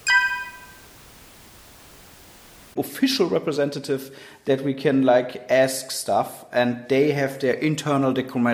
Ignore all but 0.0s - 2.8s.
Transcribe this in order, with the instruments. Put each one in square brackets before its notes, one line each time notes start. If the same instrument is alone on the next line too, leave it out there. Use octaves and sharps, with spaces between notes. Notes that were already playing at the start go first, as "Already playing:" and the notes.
[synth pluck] B5 G6 D#7